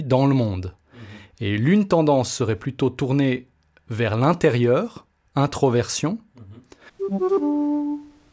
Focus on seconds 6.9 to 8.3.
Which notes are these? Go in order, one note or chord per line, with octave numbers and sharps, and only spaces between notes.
G4
G3
F#4
G4
D4